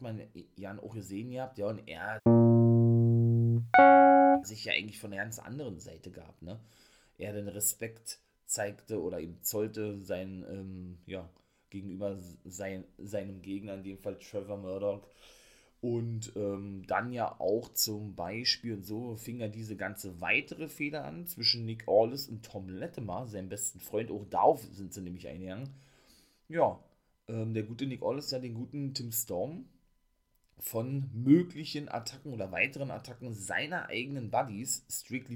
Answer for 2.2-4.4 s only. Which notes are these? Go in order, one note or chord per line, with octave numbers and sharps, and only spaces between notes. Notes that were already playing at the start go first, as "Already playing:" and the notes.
A#2
C#4 F#5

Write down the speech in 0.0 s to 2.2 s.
man ja auch gesehen gehabt, ja, und er